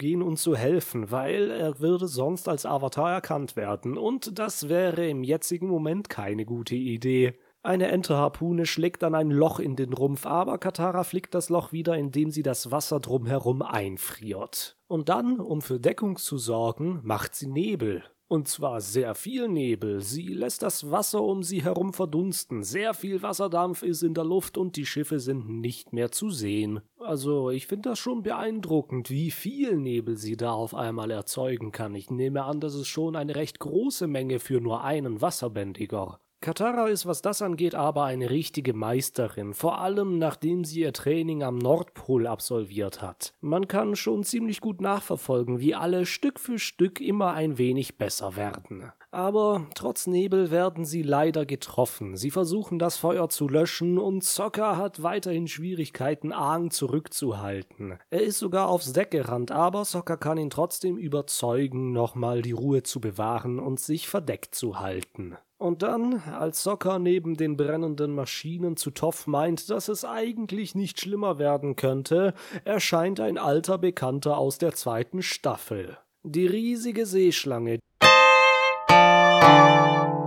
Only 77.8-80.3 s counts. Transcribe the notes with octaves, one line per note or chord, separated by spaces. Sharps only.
C5 D#5 A5
F3 D5
D3 E3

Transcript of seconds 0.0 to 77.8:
gehen und zu helfen, weil er würde sonst als Avatar erkannt werden, und das wäre im jetzigen Moment keine gute Idee. Eine Enterharpune schlägt dann ein Loch in den Rumpf, aber Katara flickt das Loch wieder, indem sie das Wasser drumherum einfriert. Und dann, um für Deckung zu sorgen, macht sie Nebel. Und zwar sehr viel Nebel. Sie lässt das Wasser um sie herum verdunsten. Sehr viel Wasserdampf ist in der Luft und die Schiffe sind nicht mehr zu sehen. Also, ich finde das schon beeindruckend, wie viel Nebel sie da auf einmal erzeugen kann. Ich nehme an, das ist schon eine recht große Menge für nur einen Wasserbändiger. Katara ist, was das angeht, aber eine richtige Meisterin, vor allem nachdem sie ihr Training am Nordpol absolviert hat. Man kann schon ziemlich gut nachverfolgen, wie alle Stück für Stück immer ein wenig besser werden. Aber trotz Nebel werden sie leider getroffen. Sie versuchen das Feuer zu löschen und Zocker hat weiterhin Schwierigkeiten, Aang zurückzuhalten. Er ist sogar aufs Deck gerannt, aber Zocker kann ihn trotzdem überzeugen, nochmal die Ruhe zu bewahren und sich verdeckt zu halten. Und dann, als Socker neben den brennenden Maschinen zu Toff meint, dass es eigentlich nicht schlimmer werden könnte, erscheint ein alter Bekannter aus der zweiten Staffel. Die riesige Seeschlange,